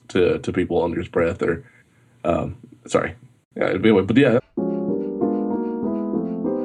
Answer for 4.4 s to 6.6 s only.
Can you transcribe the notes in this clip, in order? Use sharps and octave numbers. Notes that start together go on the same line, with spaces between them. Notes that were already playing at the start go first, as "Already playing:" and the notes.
F3 G#3 C#4 F#4
G3 B3 D4 G4 A#4
G#3 B3 D4 F4 A#4
A#3 D#4 F#4
G#3 B3 E4
F3 A3 C4 F4
B3 D#4 G4 C5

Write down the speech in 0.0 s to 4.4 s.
to to people under his breath or um, sorry. Yeah, anyway, but yeah,